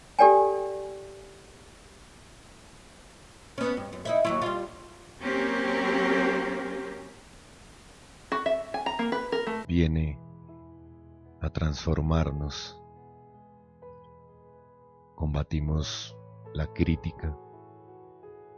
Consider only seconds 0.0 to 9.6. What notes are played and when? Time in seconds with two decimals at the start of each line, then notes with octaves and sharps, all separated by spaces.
0.19 G4 A4 D5 G5 G#5
3.58 B3 C#4
3.77 G2
3.93 F#2
4.05 D#4 E4 E5
4.25 D#2 F#3 E4
4.42 G3 F4
5.21 F#3 A#3 C4 C#4 G4 A#4
8.32 F#4
8.46 E5
8.74 G#5
8.86 A#5
8.99 A#3
9.12 B4
9.32 A#4
9.47 A3